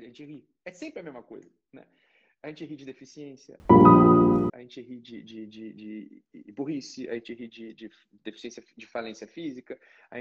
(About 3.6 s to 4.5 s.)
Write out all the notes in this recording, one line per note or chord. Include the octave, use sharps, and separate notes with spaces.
A#1 A#2 G3 A#3 B5
D#6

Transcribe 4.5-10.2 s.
a gente ri de, de, de, de burrice, a gente ri de, de, deficiência de falência física, a